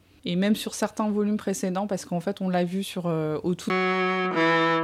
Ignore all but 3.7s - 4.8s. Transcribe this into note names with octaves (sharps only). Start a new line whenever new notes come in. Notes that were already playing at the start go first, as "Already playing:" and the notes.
Already playing: F#3
E3